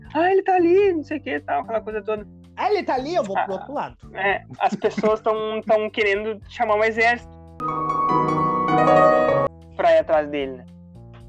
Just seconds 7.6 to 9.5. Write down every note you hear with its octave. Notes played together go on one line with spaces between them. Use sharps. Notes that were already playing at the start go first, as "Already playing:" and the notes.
Already playing: D#3 B3 D#6
C#6
C#6
D#3 F#3 B3 B5
C#6
D#3 B3 F#5
D#5
C#5
D#5
C#3 C#5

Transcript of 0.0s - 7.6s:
Ah, ele tá ali, não sei o que, tal, aquela coisa toda. Ah, ele tá ali, eu vou ah, pro outro lado. É, as pessoas estão querendo chamar um exército